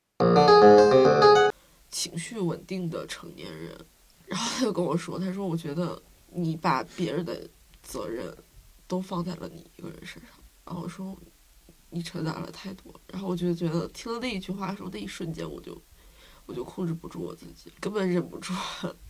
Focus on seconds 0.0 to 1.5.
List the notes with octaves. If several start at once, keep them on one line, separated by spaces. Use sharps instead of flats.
A#1
D3
G#4
G#2
C5
C3
D2
G#4
F#5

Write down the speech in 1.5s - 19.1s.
情绪稳定的成年人。然后他就跟我说：“他说我觉得你把别人的责任都放在了你一个人身上。”然后我说：“你承担了太多。”然后我就觉得听了那一句话的时候，那一瞬间我就我就控制不住我自己，根本忍不住，